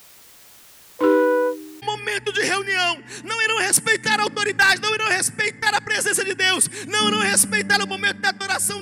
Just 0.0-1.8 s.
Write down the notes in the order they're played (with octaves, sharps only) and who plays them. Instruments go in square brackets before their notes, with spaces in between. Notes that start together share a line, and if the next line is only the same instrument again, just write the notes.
[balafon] D#4 G4 [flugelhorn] B4